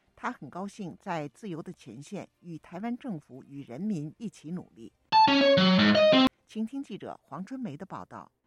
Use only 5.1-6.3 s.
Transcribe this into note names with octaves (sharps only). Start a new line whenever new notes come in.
A5
C#4
C#5
F#3
G#2
D#5
C4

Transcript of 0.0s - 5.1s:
他很高兴在自由的前线与台湾政府与人民一起努力。